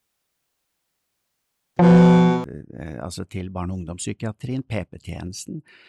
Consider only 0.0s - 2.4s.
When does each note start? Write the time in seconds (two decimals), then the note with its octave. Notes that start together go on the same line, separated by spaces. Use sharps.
1.79 B2 F3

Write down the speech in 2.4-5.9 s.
eh, altså til barne- og ungdomspsykiatrien, PP-tjenesten